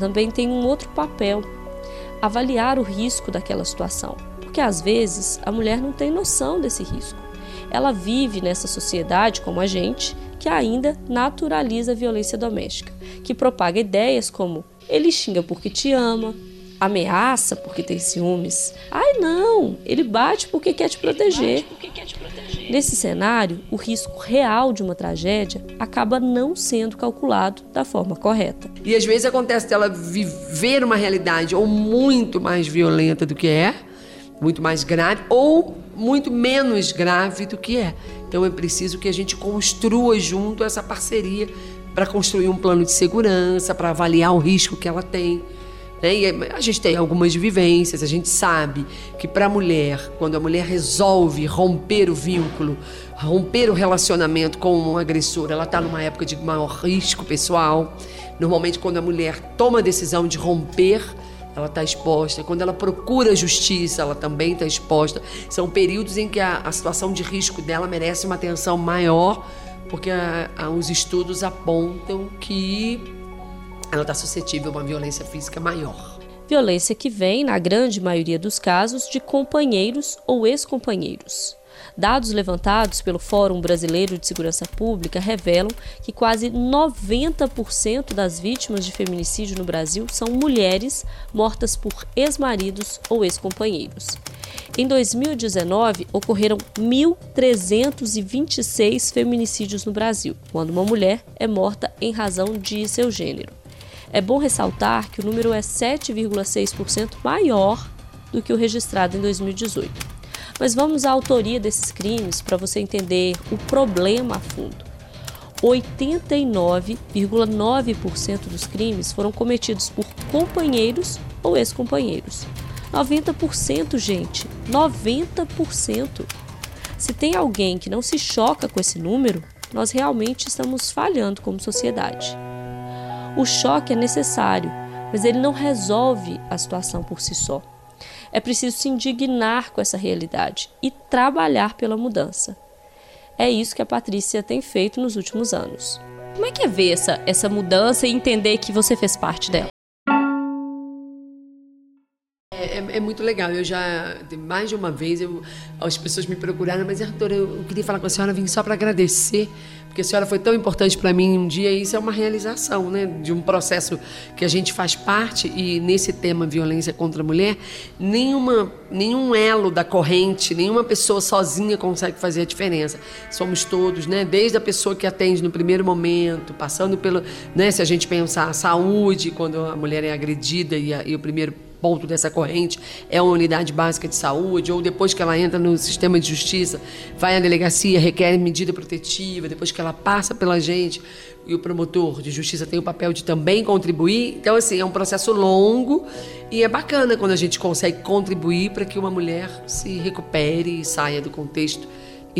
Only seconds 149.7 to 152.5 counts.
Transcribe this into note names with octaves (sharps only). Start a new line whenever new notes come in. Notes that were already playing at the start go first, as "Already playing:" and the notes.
C#4 A5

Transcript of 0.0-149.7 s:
também tem um outro papel: avaliar o risco daquela situação porque às vezes a mulher não tem noção desse risco. Ela vive nessa sociedade como a gente, que ainda naturaliza a violência doméstica, que propaga ideias como ele xinga porque te ama, ameaça porque tem ciúmes. Ai não, ele bate porque quer te proteger. Nesse cenário, o risco real de uma tragédia acaba não sendo calculado da forma correta. E às vezes acontece dela viver uma realidade ou muito mais violenta do que é, muito mais grave ou muito menos grave do que é. Então é preciso que a gente construa junto essa parceria para construir um plano de segurança, para avaliar o risco que ela tem. Né? E a gente tem algumas vivências, a gente sabe que para a mulher, quando a mulher resolve romper o vínculo, romper o relacionamento com um agressor, ela está numa época de maior risco pessoal. Normalmente, quando a mulher toma a decisão de romper, ela está exposta. Quando ela procura justiça, ela também está exposta. São períodos em que a, a, situação de risco dela merece uma atenção maior, porque a, a, os estudos apontam que ela está suscetível a uma violência física maior. Violência que vem, na grande maioria dos casos, de companheiros ou ex-companheiros. Dados levantados pelo Fórum Brasileiro de Segurança Pública revelam que quase 90% das vítimas de feminicídio no Brasil são mulheres mortas por ex-maridos ou ex-companheiros. Em 2019, ocorreram 1.326 feminicídios no Brasil, quando uma mulher é morta em razão de seu gênero. É bom ressaltar que o número é 7,6% maior do que o registrado em 2018. Mas vamos à autoria desses crimes para você entender o problema a fundo. 89,9% dos crimes foram cometidos por companheiros ou ex-companheiros. 90%, gente, 90%. Se tem alguém que não se choca com esse número, nós realmente estamos falhando como sociedade. O choque é necessário, mas ele não resolve a situação por si só. É preciso se indignar com essa realidade e trabalhar pela mudança. É isso que a Patrícia tem feito nos últimos anos. Como é que é ver essa, essa mudança e entender que você fez parte dela?